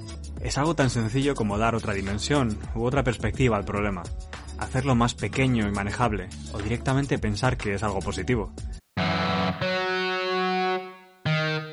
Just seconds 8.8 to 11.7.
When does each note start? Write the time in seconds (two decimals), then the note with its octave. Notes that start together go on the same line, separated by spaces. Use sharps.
8.98 F#2 E3
9.62 F#3
11.26 D#3